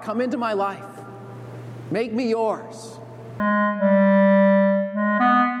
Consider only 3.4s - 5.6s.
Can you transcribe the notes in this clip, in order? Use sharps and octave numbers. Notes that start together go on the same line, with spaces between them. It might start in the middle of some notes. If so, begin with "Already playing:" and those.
Already playing: G#3
G3
G#3
B3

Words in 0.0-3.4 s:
come into my life. Make me yours.